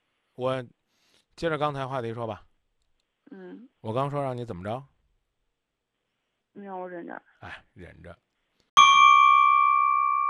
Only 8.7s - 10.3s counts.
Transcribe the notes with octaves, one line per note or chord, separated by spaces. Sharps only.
C#6 D6 D7